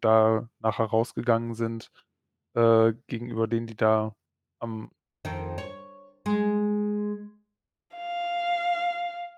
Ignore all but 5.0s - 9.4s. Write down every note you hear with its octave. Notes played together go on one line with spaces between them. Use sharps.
F2 D#3
C#5
G#3
F5